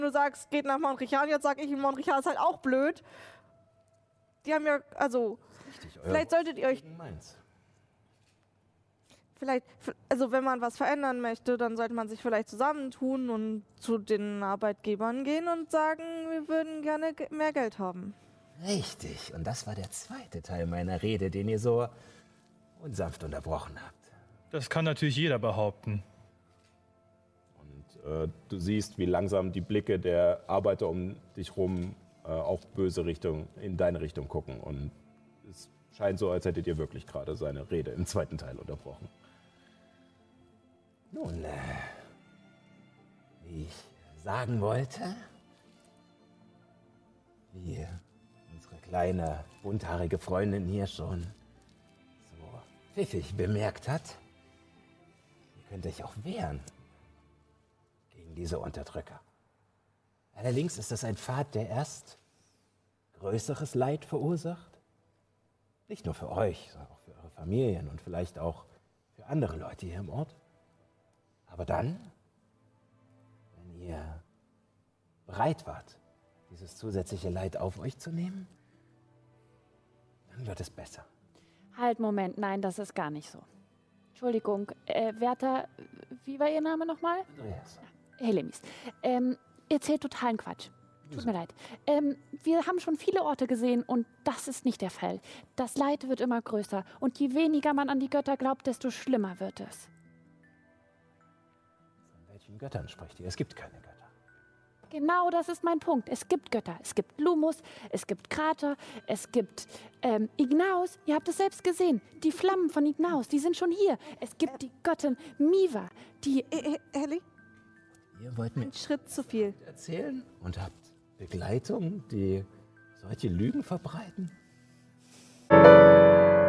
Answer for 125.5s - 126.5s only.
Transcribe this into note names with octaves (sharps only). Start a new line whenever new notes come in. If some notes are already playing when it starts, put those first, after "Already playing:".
Already playing: F#2 C#3 E3 A4 B4 C#5 D5
B4 D5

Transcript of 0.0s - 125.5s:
du sagst, geht nach Montrichard, jetzt sag ich, Montrichard ist halt auch blöd. Die haben ja, also, Richtig, vielleicht solltet ihr euch meins. Vielleicht, also wenn man was verändern möchte, dann sollte man sich vielleicht zusammentun und zu den Arbeitgebern gehen und sagen, wir würden gerne ge- mehr Geld haben. Richtig. Und das war der zweite Teil meiner Rede, den ihr so unsanft unterbrochen habt. Das kann natürlich jeder behaupten. Und äh, du siehst, wie langsam die Blicke der Arbeiter um dich rum äh, auch böse Richtung, in deine Richtung gucken. Und es scheint so, als hättet ihr wirklich gerade seine Rede im zweiten Teil unterbrochen. Nun, äh, wie ich sagen wollte, wie unsere kleine, bunthaarige Freundin hier schon so pfiffig bemerkt hat, ihr könnt euch auch wehren gegen diese Unterdrücker. Allerdings ist das ein Pfad, der erst größeres Leid verursacht. Nicht nur für euch, sondern auch für eure Familien und vielleicht auch für andere Leute hier im Ort. Aber dann, wenn ihr bereit wart, dieses zusätzliche Leid auf euch zu nehmen, dann wird es besser. Halt, Moment, nein, das ist gar nicht so. Entschuldigung, äh, Werther, wie war Ihr Name nochmal? Andreas, Helemis. Ähm, erzählt totalen Quatsch. Tut mir leid. Ähm, wir haben schon viele Orte gesehen und das ist nicht der Fall. Das Leid wird immer größer und je weniger man an die Götter glaubt, desto schlimmer wird es. von welchen Göttern spricht ihr? Es gibt keine Götter. Genau das ist mein Punkt. Es gibt Götter. Es gibt Lumus, es gibt Krater, es gibt ähm, Ignaus. Ihr habt es selbst gesehen. Die Flammen von Ignaus, die sind schon hier. Es gibt die Göttin Miva, die Eh, eh, Ellie, Ihr wollt mir ein Schritt zu viel. erzählen und habt Begleitung, die solche Lügen verbreiten?